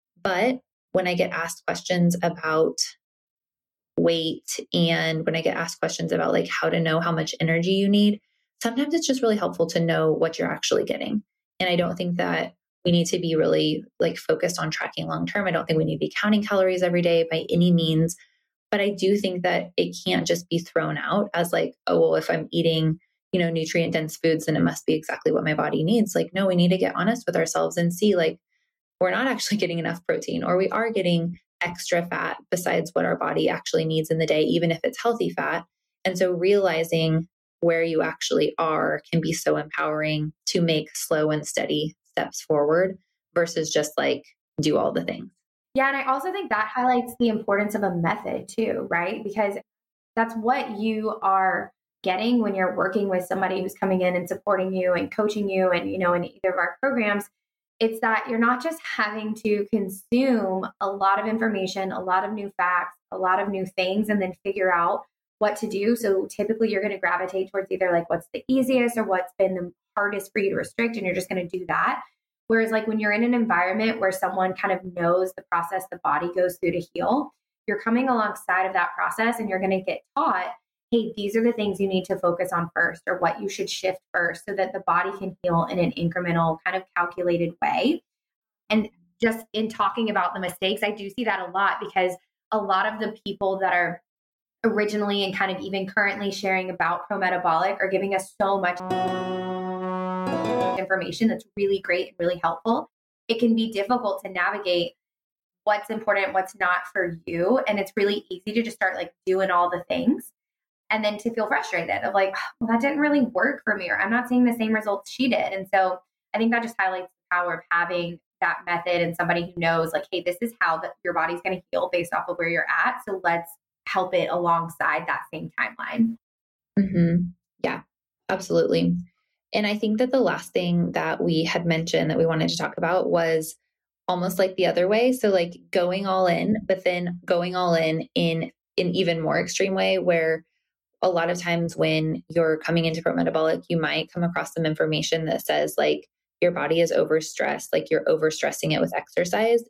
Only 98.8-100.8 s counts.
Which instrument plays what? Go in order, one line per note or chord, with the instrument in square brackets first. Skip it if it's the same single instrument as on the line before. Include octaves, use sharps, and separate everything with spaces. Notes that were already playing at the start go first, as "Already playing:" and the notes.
Already playing: [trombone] F#3
[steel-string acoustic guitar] F#4
F#4
[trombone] F#3
[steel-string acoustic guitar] C#4
E4
A3
B3
F#3